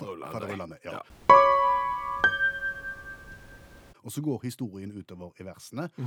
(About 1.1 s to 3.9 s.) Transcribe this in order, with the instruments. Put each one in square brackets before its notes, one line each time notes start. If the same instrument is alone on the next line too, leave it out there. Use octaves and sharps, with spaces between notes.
[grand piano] C#5 D6 [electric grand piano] B5 C#6
[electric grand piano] G6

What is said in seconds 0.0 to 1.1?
Faderullandet, ja.